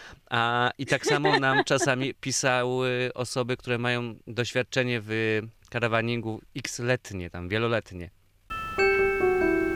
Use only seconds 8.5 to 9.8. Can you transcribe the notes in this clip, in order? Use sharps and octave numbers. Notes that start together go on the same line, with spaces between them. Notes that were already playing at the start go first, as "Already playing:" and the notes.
Already playing: E6 A6 E7 G7
G4 G6 C#7 E7
G4
F#4
E4 G6 C#7 E7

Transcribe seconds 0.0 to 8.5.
A, I tak samo nam czasami pisały osoby, które mają doświadczenie w karawaningu x-letnie, tam wieloletnie.